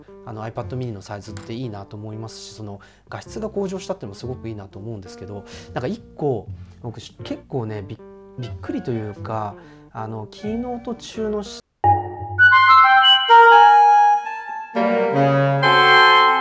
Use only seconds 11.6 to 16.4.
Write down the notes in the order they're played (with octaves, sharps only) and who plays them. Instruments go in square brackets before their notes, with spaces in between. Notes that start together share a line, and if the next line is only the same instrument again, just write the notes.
[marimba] G2
[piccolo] F#6
C6
E6
G5
F#7
[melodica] A#4
G#5
A5
[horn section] B2 F#3 G3 A#3
C#3
C4 F#4 A4 G5 G#5 C6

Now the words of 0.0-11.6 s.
あの iPad mini のサイズっていいなと思いますしその画質が向上したっていうのもすごくいいなと思うんですけどなんか1個 僕結構ねびっくりというかあのキーノート中の